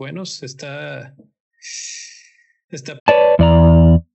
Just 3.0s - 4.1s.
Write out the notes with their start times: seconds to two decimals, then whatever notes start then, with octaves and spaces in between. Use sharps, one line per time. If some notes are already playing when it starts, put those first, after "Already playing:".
3.08 B4 C#5 D5 A5
3.39 E2 D5 A#5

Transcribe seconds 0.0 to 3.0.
buenos. Está Está